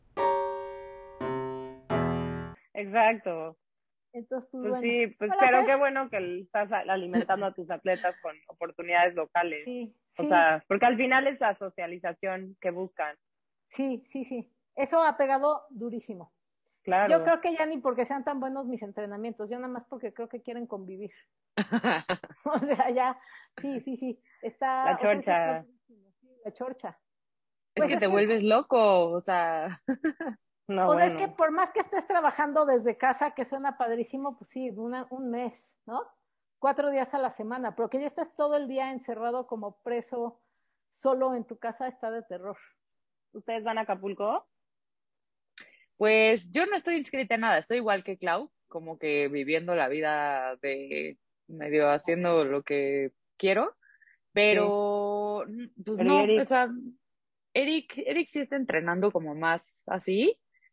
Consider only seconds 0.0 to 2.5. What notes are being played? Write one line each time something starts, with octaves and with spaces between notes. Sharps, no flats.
G4 C#5 A#5
C3
E2 B2 E5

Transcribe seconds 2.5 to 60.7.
Exacto. Entonces, pues, pues sí, pues pero qué bueno que estás alimentando a tus atletas con oportunidades locales. Sí, o sea, porque al final es la socialización que buscan. Sí, sí, sí. Eso ha pegado durísimo. Claro. Yo creo que ya ni porque sean tan buenos mis entrenamientos, yo nada más porque creo que quieren convivir. o sea, ya, sí, sí, sí. Está. La chorcha. La chorcha. Es pues que te vuelves loco, o sea. no, o es que por más que estés trabajando desde casa, que suena padrísimo, pues sí, un mes, ¿no? Cuatro días a la semana, pero que ya estés todo el día encerrado como preso solo en tu casa está de terror. ¿Ustedes van a Acapulco? Pues yo no estoy inscrita en nada, estoy igual que Clau, como que viviendo la vida de medio haciendo lo que quiero, pero pues no, o sea, Eric, Eric sí está entrenando como más así